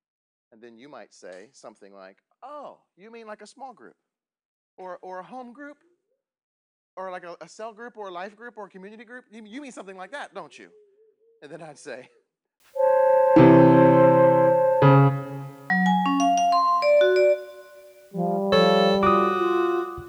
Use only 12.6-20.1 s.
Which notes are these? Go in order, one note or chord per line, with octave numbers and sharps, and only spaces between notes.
C5 C#5 A5
C3 E3
C#3
F#3
G#5
C#4
F5
F5
C6
D5
F#4
D5
F3 G3
F3 A4 C#5
F4 F#4 D6 D#6
F4